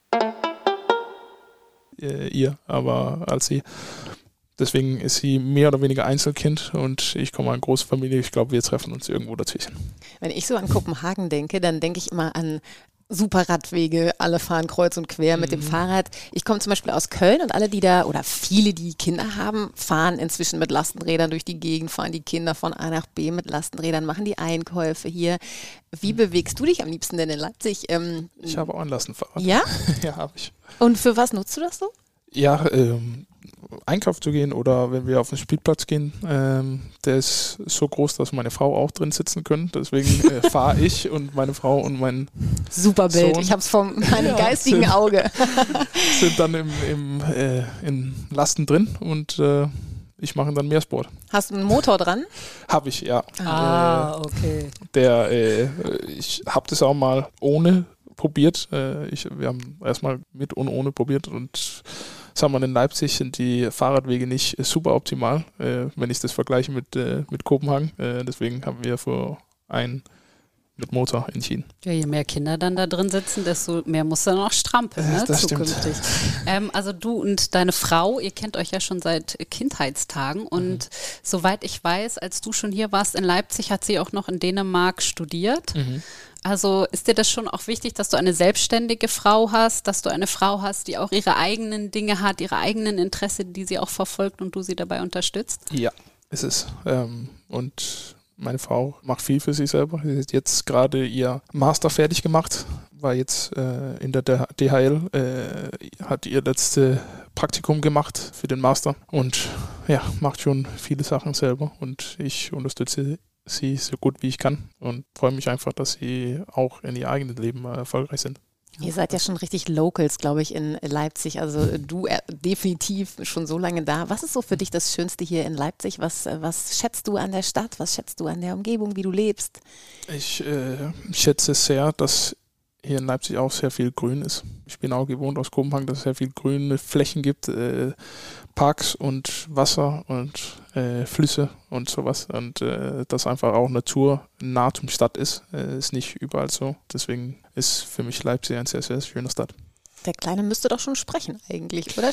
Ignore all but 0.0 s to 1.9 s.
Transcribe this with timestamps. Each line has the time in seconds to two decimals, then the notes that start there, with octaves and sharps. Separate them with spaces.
0.13 A#3
0.20 A3
0.44 E4
0.67 G4
0.89 A#4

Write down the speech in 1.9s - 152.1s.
äh, ihr, aber als sie. Deswegen ist sie mehr oder weniger Einzelkind und ich komme an eine große Familie. Ich glaube, wir treffen uns irgendwo dazwischen. Wenn ich so an Kopenhagen denke, dann denke ich immer an super Radwege, alle fahren kreuz und quer mhm. mit dem mhm. Fahrrad. Ich komme zum Beispiel aus Köln und alle, die da, oder viele, die Kinder haben, fahren inzwischen mit Lastenrädern durch die Gegend, fahren die Kinder von A nach B mit Lastenrädern, machen die Einkäufe hier. Wie mhm. bewegst du dich am liebsten denn in Leipzig? Ähm, ich habe auch ein Lastenfahrrad. Ja? ja, habe ich. Und für was nutzt du das so? Ja, ähm, Einkauf zu gehen oder wenn wir auf den Spielplatz gehen, ähm, der ist so groß, dass meine Frau auch drin sitzen können. Deswegen äh, fahre ich und meine Frau und mein Super Bild, Sohn, ich habe es von meinem geistigen sind, Auge. sind dann im, im äh, in Lasten drin und äh, ich mache dann mehr Sport. Hast du einen Motor dran? Habe ich, ja. Ah, äh, okay. Der, äh, ich habe das auch mal ohne probiert. Äh, ich, wir haben erstmal mit und ohne probiert und sagen wir, in Leipzig sind die Fahrradwege nicht super optimal, äh, wenn ich das vergleiche mit, äh, mit Kopenhagen. Äh, deswegen haben wir für ein mit Motor entschieden. Ja, je mehr Kinder dann da drin sitzen, desto mehr muss er noch strampeln, ne, das zukünftig. Ähm, also du und deine Frau, ihr kennt euch ja schon seit Kindheitstagen und mhm. soweit ich weiß, als du schon hier warst in Leipzig, hat sie auch noch in Dänemark studiert. Mhm. Also ist dir das schon auch wichtig, dass du eine selbstständige Frau hast, dass du eine Frau hast, die auch ihre eigenen Dinge hat, ihre eigenen Interessen, die sie auch verfolgt und du sie dabei unterstützt? Ja, ist es. Ähm, und meine Frau macht viel für sich selber. Sie hat jetzt gerade ihr Master fertig gemacht, war jetzt äh, in der DHL, äh, hat ihr letzte Praktikum gemacht für den Master und ja, macht schon viele Sachen selber und ich unterstütze sie so gut wie ich kann und freue mich einfach, dass sie auch in ihr eigenes Leben äh, erfolgreich sind. Ihr seid ja schon richtig Locals, glaube ich, in Leipzig. Also du äh, definitiv schon so lange da. Was ist so für dich das Schönste hier in Leipzig? Was, äh, was schätzt du an der Stadt? Was schätzt du an der Umgebung, wie du lebst? Ich äh, schätze sehr, dass hier in Leipzig auch sehr viel Grün ist. Ich bin auch gewohnt aus Kopenhagen, dass es sehr viel grüne Flächen gibt, äh, Parks und Wasser und äh, Flüsse und sowas. Und äh, dass einfach auch Natur nah zum Stadt ist, äh, ist nicht überall so. Deswegen ist für mich Leipzig eine sehr, sehr schöne Stadt. Der Kleine müsste doch schon sprechen eigentlich, oder?